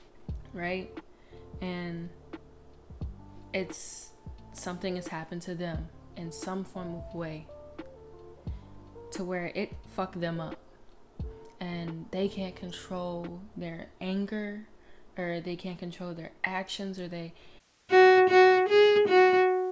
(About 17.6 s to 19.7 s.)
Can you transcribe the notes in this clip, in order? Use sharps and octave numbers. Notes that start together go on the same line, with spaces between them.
F#4
F#4
G#4
F#4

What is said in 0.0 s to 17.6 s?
right? And it's something has happened to them in some form of way to where it fucked them up. And they can't control their anger or they can't control their actions or they